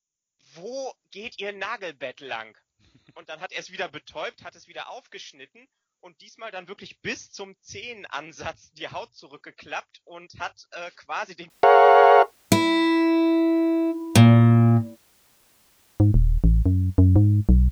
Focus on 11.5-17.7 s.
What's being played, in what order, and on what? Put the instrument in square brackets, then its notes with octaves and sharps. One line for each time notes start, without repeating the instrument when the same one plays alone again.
[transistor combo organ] G#4 A#4 C#5 F5 F#5
[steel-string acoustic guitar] E4
A#2
[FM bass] G#2
D#1
A1
F#2
F#2
G#2
B1